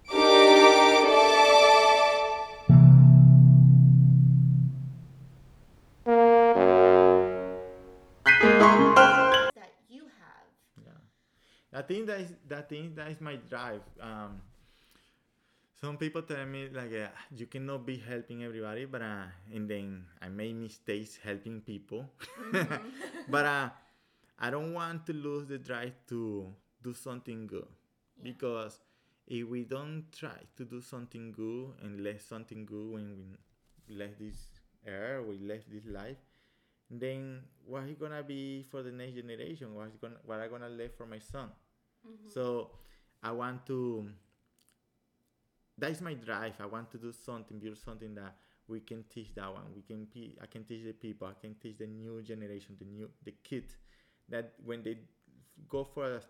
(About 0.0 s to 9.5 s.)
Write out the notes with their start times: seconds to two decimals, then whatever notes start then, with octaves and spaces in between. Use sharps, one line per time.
0.11 D4 D#4 G4 A#4 D6 D7
1.06 A4 D5 E5 A5 D6
2.69 C3 E3 A#3
6.07 A#3
6.55 F#2
8.26 F#6 G6 B6 C7 D#7
8.41 G#3 A#3 G#4
8.60 E4 G#4 A#4 C6 C#6
8.79 C#3
8.96 C5 G5 F6 F#6
9.32 G#6 F#7